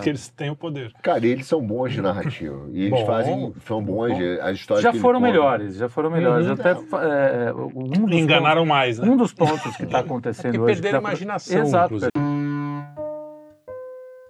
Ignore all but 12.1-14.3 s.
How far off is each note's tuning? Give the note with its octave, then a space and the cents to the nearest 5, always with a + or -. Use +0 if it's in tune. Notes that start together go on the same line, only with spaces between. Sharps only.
D3 -25
D#4 -45
C5 -40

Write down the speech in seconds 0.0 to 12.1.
que eles têm o poder. Cara, eles são bons de narrativa. E eles Bom, fazem, são bons de as histórias Já que foram melhores, já foram melhores. Uhum. Até fa- é, um dos Enganaram mais, pontos, né? um dos pontos que está acontecendo É hoje. perderam que tá- a imaginação, Exato, inclusive.